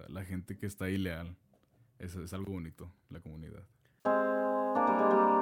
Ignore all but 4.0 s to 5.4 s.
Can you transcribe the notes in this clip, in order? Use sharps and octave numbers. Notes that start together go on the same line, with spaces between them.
G#3 C4
A#3 D4
G3 A#3
G#3
G3 A#3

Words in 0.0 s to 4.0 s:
la gente que está ahí leal. Es, es algo bonito, la comunidad.